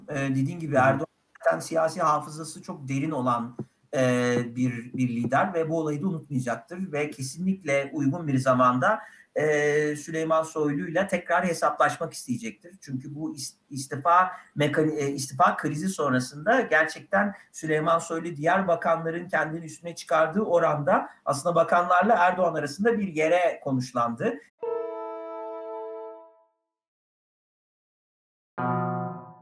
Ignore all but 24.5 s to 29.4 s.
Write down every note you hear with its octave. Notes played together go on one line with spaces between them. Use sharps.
E4 A4 A#4
B2 F3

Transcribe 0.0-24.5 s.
E, dediğin gibi Erdoğan siyasi hafızası çok derin olan e, bir bir lider ve bu olayı da unutmayacaktır ve kesinlikle uygun bir zamanda e, Süleyman Soylu ile tekrar hesaplaşmak isteyecektir. Çünkü bu istifa e, istifa krizi sonrasında gerçekten Süleyman Soylu diğer bakanların kendini üstüne çıkardığı oranda aslında bakanlarla Erdoğan arasında bir yere konuşlandı.